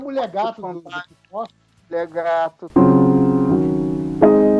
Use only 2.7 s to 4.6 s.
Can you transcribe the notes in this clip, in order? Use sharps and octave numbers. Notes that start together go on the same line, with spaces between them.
C#3 F#3 C4 F4
D#3 F#3 C#4 F#4
G#3 C4 D#4 G#4 D#5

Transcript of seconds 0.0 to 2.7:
a Mulher Gato do, do Pipoca. Mulher Gato